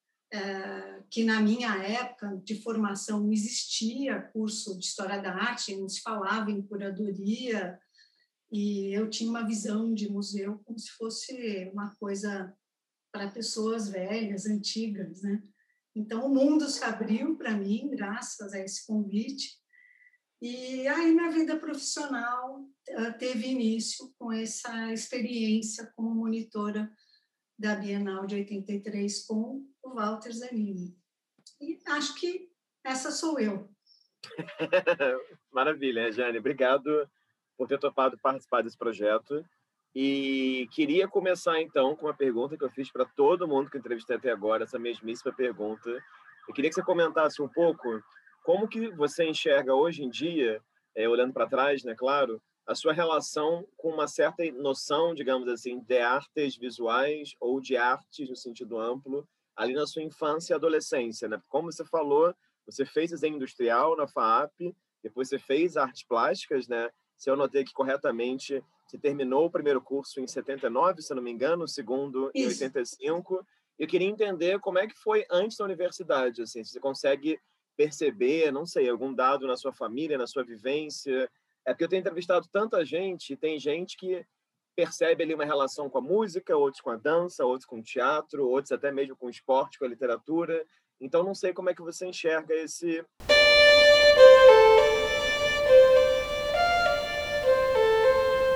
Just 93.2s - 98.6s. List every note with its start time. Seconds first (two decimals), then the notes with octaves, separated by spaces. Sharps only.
93.29 D5
94.18 C5
94.48 A4
94.78 D5
95.68 C5
95.97 D5
96.56 F5
96.86 D5
97.45 C5
97.75 A4
98.05 C5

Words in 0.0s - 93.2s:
uh, que na minha época de formação não existia curso de História da Arte, não se falava em curadoria, e eu tinha uma visão de museu como se fosse uma coisa para pessoas velhas, antigas, né? Então o mundo se abriu para mim graças a esse convite. E aí minha vida profissional eh, teve início com essa experiência como monitora da Bienal de 83 com o Walter Zanini. E acho que essa sou eu. Maravilha, Jane. Obrigado por ter topado participar desse projeto. E queria começar então com uma pergunta que eu fiz para todo mundo que entrevistei até agora, essa mesmíssima pergunta. Eu queria que você comentasse um pouco como que você enxerga hoje em dia, é, olhando para trás, né, claro, a sua relação com uma certa noção, digamos assim, de artes visuais ou de artes no sentido amplo, ali na sua infância e adolescência, né? Como você falou, você fez desenho industrial na FAAP, depois você fez artes plásticas, né? Se eu notei aqui corretamente, você terminou o primeiro curso em 79, se não me engano, o segundo Isso. em 85. Eu queria entender como é que foi antes da universidade, assim, se você consegue perceber, não sei, algum dado na sua família, na sua vivência. É porque eu tenho entrevistado tanta gente, e tem gente que percebe ali uma relação com a música, outros com a dança, outros com o teatro, outros até mesmo com o esporte, com a literatura. Então, não sei como é que você enxerga esse